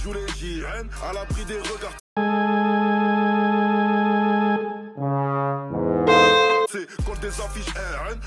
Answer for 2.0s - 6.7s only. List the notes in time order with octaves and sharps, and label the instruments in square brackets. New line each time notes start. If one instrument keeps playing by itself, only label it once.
[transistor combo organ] G#3 A4 G#5
[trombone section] C#3
E2 G#2
[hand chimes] A4 F5 [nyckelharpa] C5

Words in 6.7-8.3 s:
c'est contre des affiches RN.